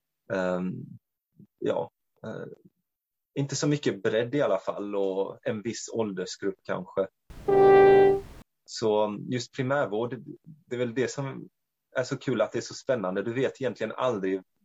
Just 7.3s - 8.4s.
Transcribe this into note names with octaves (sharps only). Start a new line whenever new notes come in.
G#2 B2 D3 G4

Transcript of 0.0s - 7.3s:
eh, ja, eh, inte så mycket bredd i alla fall och en viss åldersgrupp kanske.